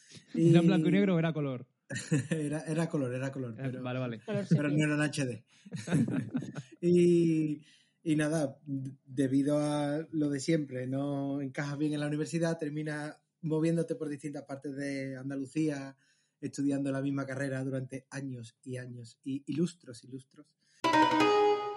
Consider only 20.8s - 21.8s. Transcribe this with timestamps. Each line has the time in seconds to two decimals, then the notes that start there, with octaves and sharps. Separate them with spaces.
20.84 E4
20.93 D#4
21.02 B4
21.11 D#4
21.20 G#4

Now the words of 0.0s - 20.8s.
Y... ¿Era en blanco y negro o era color? era, era color, era color. Pero, vale, vale. Pero no era en HD. y, y, nada, debido a lo de siempre, no encajas bien en la universidad, terminas moviéndote por distintas partes de Andalucía, estudiando la misma carrera durante años y años, y ilustros, ilustros.